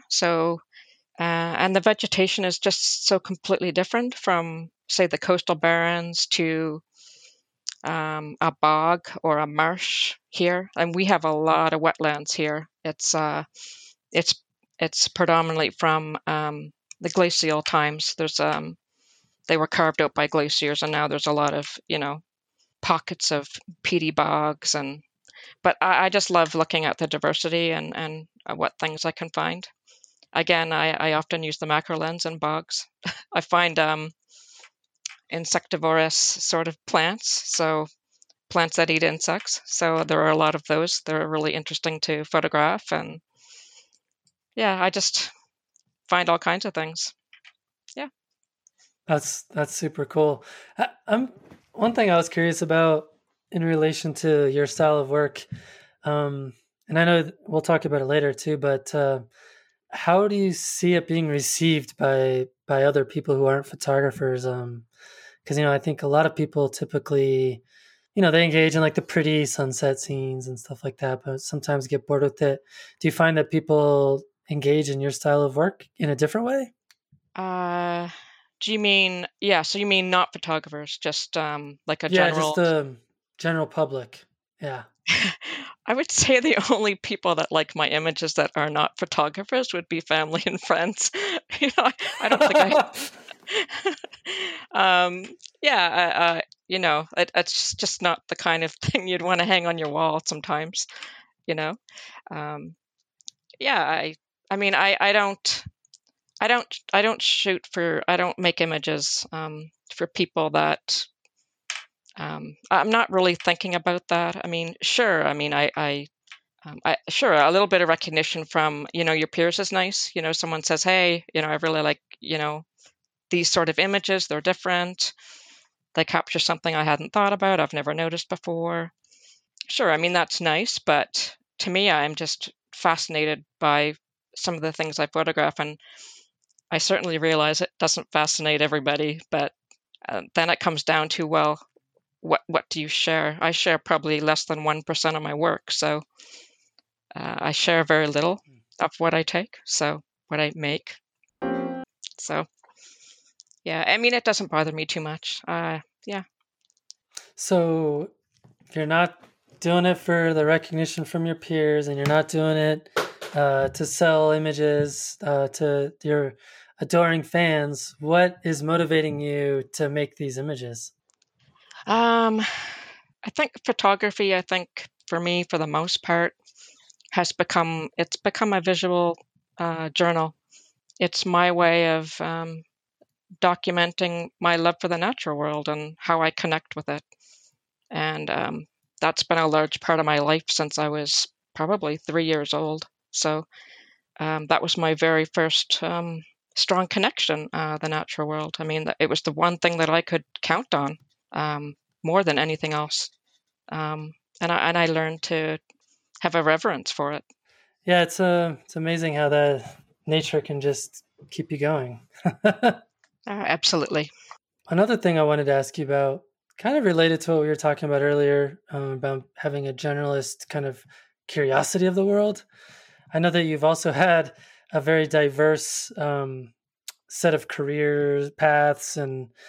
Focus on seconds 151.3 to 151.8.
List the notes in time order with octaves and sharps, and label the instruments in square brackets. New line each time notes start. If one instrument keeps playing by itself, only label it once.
[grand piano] F3 A#3 C#4 G4 [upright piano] C4